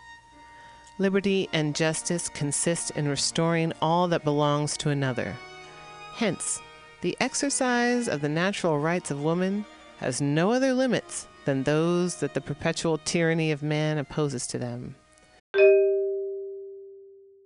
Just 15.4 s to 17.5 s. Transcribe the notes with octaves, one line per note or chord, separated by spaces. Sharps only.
G4 D#5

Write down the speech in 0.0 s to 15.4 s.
Liberty and justice consist in restoring all that belongs to another. Hence, the exercise of the natural rights of woman has no other limits than those that the perpetual tyranny of man opposes to them.